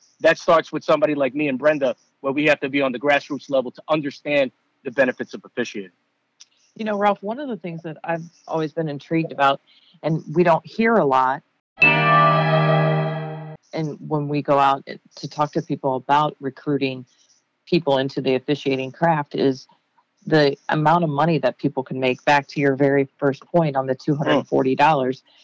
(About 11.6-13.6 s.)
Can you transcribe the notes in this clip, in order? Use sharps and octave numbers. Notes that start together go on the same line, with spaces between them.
D#3 G3 A#3 D4 E5 G5 G#5 E7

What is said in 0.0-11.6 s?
that starts with somebody like me and Brenda, where we have to be on the grassroots level to understand the benefits of officiating. You know, Ralph, one of the things that I've always been intrigued about, and we don't hear a lot,